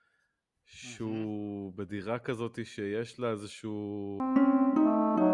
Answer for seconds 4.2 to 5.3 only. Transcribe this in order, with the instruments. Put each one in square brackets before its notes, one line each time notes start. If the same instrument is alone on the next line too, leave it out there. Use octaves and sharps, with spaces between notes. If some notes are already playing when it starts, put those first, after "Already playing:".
Already playing: [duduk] C4
[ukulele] C#4
[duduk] A3 [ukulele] D#4
[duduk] F#3 [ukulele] D#4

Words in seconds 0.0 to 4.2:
שהוא בדירה כזאת שיש לה איזושהי